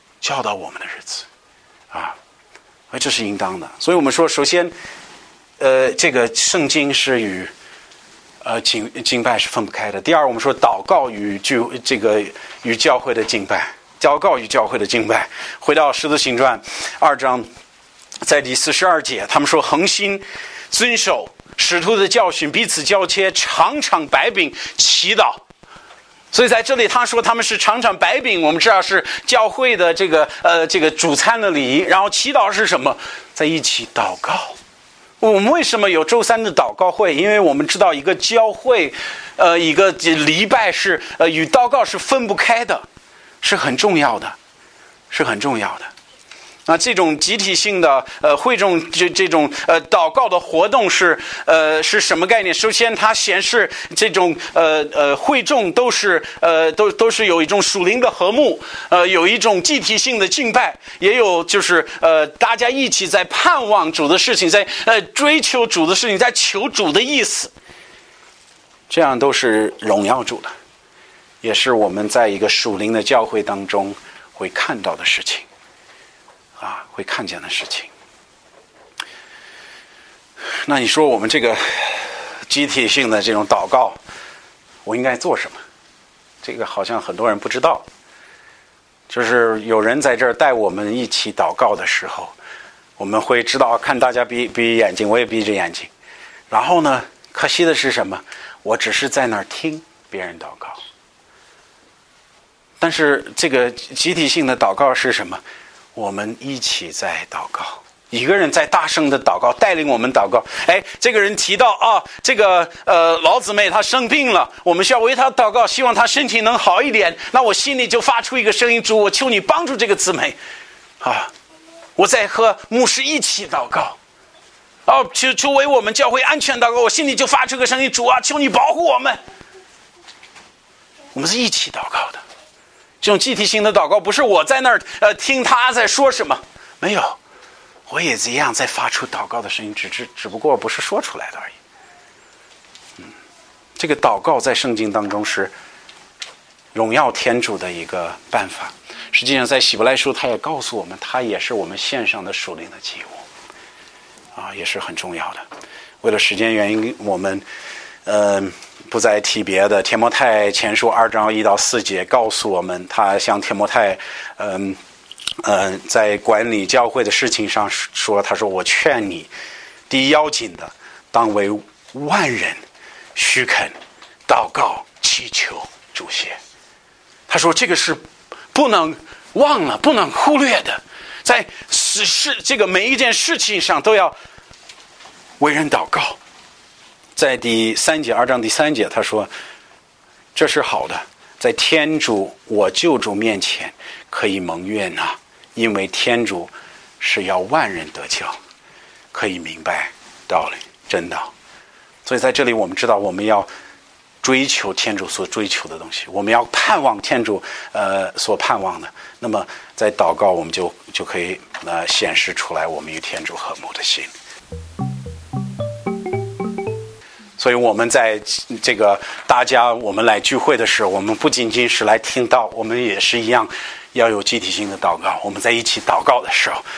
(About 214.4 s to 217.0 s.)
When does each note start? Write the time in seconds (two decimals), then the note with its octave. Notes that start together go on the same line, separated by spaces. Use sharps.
214.52 E2
214.79 C3 G3
215.06 E2
215.33 C3 G3
215.59 A2 D5
215.86 F#3 A3 G4
216.06 F#4
216.13 A2 G4
216.40 F#3 A3 G4
216.58 G4
216.67 A2 A4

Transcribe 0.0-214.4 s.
教导我们的日子，啊，这是应当的。所以我们说，首先，呃，这个圣经是与呃敬敬拜是分不开的。第二，我们说祷告与聚这个与教会的敬拜，祷告与教会的敬拜。回到《十字行传》二章，在第四十二节，他们说恒心遵守使徒的教训，彼此交切，常常摆饼祈祷。所以在这里，他说他们是尝尝白饼，我们知道是教会的这个呃这个主餐的礼仪。然后祈祷是什么？在一起祷告。我们为什么有周三的祷告会？因为我们知道一个教会，呃，一个礼拜是呃与祷告是分不开的，是很重要的，是很重要的。那这种集体性的呃会众这这种呃祷告的活动是呃是什么概念？首先，它显示这种呃呃会众都是呃都都是有一种属灵的和睦，呃有一种集体性的敬拜，也有就是呃大家一起在盼望主的事情，在呃追求主的事情，在求主的意思，这样都是荣耀主的，也是我们在一个属灵的教会当中会看到的事情。啊，会看见的事情。那你说我们这个集体性的这种祷告，我应该做什么？这个好像很多人不知道。就是有人在这儿带我们一起祷告的时候，我们会知道，看大家闭闭眼睛，我也闭着眼睛。然后呢，可惜的是什么？我只是在那儿听别人祷告。但是这个集体性的祷告是什么？我们一起在祷告，一个人在大声的祷告，带领我们祷告。哎，这个人提到啊，这个呃老姊妹她生病了，我们需要为她祷告，希望她身体能好一点。那我心里就发出一个声音：主，我求你帮助这个姊妹。啊，我在和牧师一起祷告。哦，求求为我们教会安全祷告。我心里就发出个声音：主啊，求你保护我们。我们是一起祷告的。这种集体性的祷告不是我在那儿呃听他在说什么，没有，我也一样在发出祷告的声音，只只只不过不是说出来的而已。嗯，这个祷告在圣经当中是荣耀天主的一个办法。实际上，在希伯来书，他也告诉我们，他也是我们线上的属灵的祭物，啊，也是很重要的。为了时间原因，我们嗯。不再提别的，《天摩太前书》二章一到四节告诉我们，他向天摩太，嗯嗯，在管理教会的事情上说，他说：“我劝你，第一要紧的，当为万人虚恳祷告祈求主谢。”他说：“这个是不能忘了、不能忽略的，在事事这个每一件事情上都要为人祷告。”在第三节二章第三节，他说：“这是好的，在天主我救主面前可以蒙悦纳，因为天主是要万人得救，可以明白道理真的。所以在这里，我们知道我们要追求天主所追求的东西，我们要盼望天主呃所盼望的。那么在祷告，我们就就可以呃显示出来我们与天主和睦的心。”